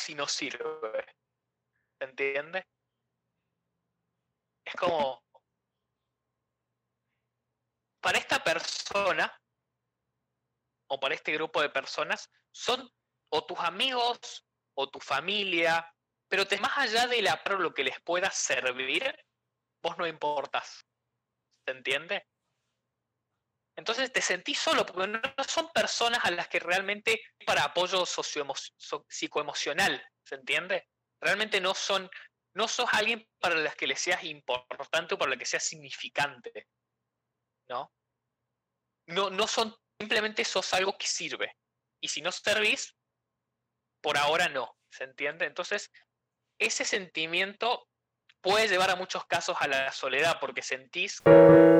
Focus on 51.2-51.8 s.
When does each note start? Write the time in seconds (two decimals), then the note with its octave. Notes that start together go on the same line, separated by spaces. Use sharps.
51.26 E3 A#4 C#5
51.49 E3